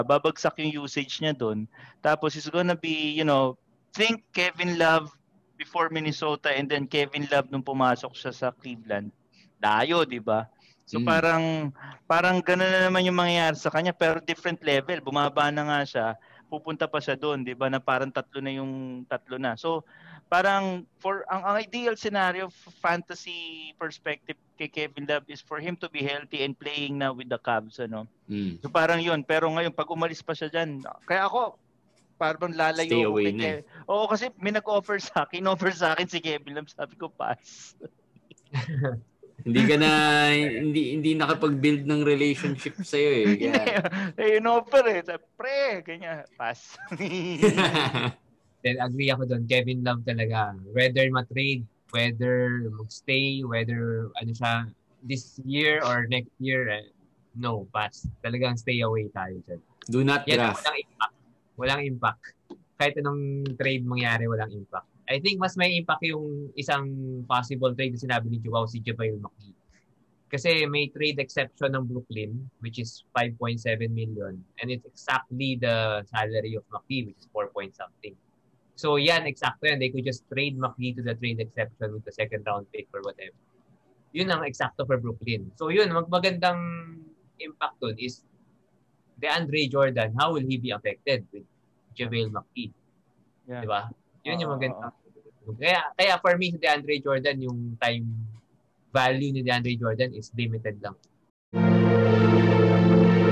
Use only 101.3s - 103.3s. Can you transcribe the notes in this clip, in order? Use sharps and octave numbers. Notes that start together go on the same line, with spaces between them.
A2 F3 A#4
A4
A2 F3
A#4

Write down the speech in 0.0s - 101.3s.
Babagsak yung usage niya doon. Tapos he's gonna be, you know, think Kevin Love before Minnesota and then Kevin Love nung pumasok siya sa Cleveland. Dayo, 'di ba? So Mm. parang parang gano'n na naman yung mangyayari sa kanya pero different level. Bumaba na nga siya, pupunta pa siya doon, 'di ba? Na parang tatlo na yung tatlo na. So parang for ang, ang ideal scenario fantasy perspective kay Kevin Love is for him to be healthy and playing now with the Cavs ano. Hmm. So parang 'yun, pero ngayon pag umalis pa siya diyan, kaya ako parang lalayo Stay ako away kay na eh. Ke- Oo, kasi may nag-offer sa akin, offer sa akin si Kevin Love, sabi ko pass. Hindi ka na, hindi, hindi nakapag-build ng relationship sa'yo eh. Kaya, eh, yun offer eh. Pre, ganyan, pass. Then agree ako doon, Kevin Love talaga. Whether ma-trade, whether mag-stay, whether ano siya, this year or next year, eh, no, pass. Talagang stay away tayo dyan. do not Yan, draft. walang impact. Walang impact. Kahit anong trade mangyari, walang impact. I think mas may impact yung isang possible trade na sinabi ni Joao si JaVale McGee. Kasi may trade exception ng Brooklyn, which is 5.7 million. And it's exactly the salary of McGee, which is 4 point something. So yan, exacto yan. They could just trade McGee to the trade exception with the second round pick or whatever. Yun ang exacto for Brooklyn. So yun, mag magandang impact dun is DeAndre Jordan, how will he be affected with JaVale McGee? Yeah. Di ba? Yun yung maganda. Kaya, kaya for me, si DeAndre Jordan, yung time value ni DeAndre Jordan is limited lang.